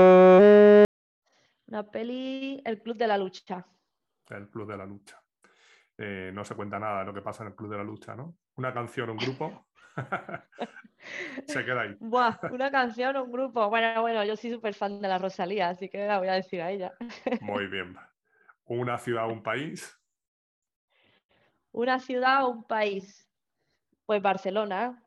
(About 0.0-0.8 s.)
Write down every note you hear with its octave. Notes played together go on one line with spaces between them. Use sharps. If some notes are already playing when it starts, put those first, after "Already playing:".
Already playing: F#3
G#3